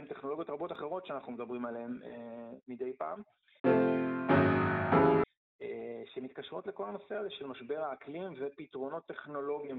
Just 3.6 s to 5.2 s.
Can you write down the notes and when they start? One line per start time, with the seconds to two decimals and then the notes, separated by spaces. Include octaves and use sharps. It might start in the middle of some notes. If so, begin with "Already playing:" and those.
3.64 C3 F3 A3 C4 F4
4.29 G#1 F#2 D#3 F#3 A#3
4.92 D#2 C#3 E3 G#3